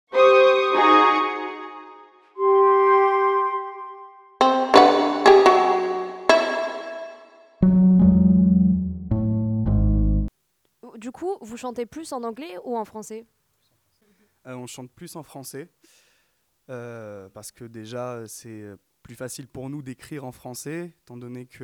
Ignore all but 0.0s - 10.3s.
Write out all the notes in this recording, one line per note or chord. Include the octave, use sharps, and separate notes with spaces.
G4 C5 C#6 D#6
D#4 F#4 G#4 A#5 C#6 D#6
G4 C6
C4
D3 B4 F#5
G4 G#4
F#3
E4
F#3
E2 F#3 G#3
A2
G#1 G#2